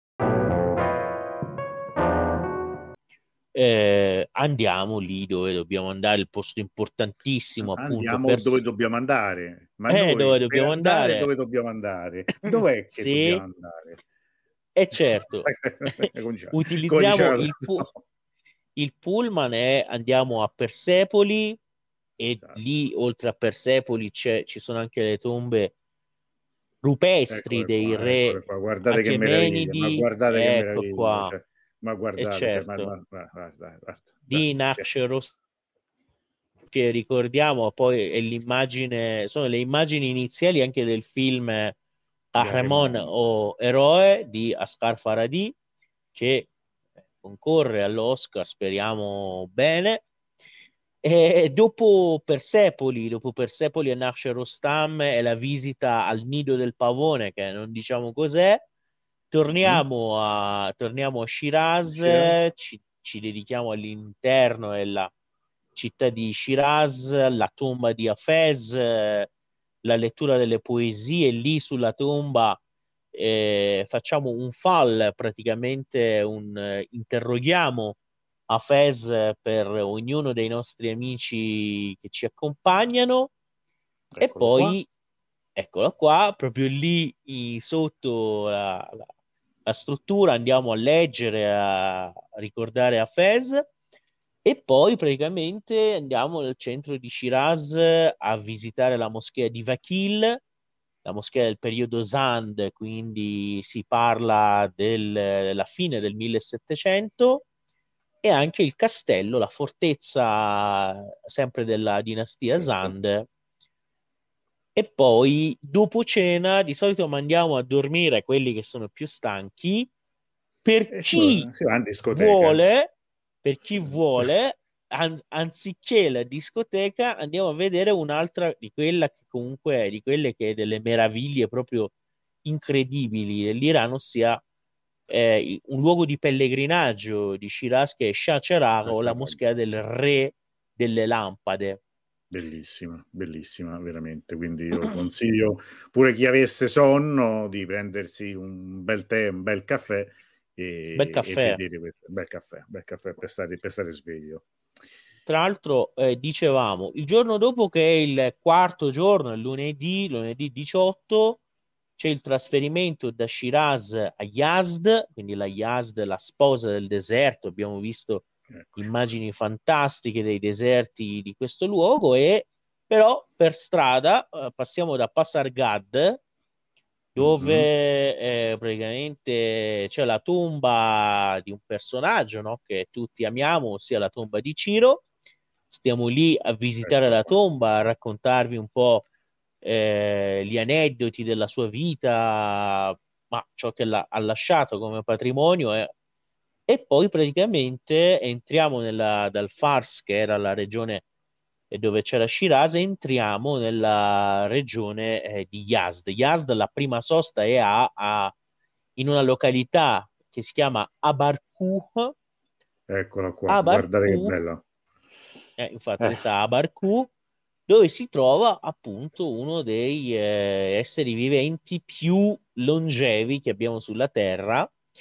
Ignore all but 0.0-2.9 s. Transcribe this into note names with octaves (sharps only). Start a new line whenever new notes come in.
B1 A2 B3 E4 G4
F2
E4 F4 B4 C#5 D#5 G5
C#5
E2 F3 D4 D#4
F#4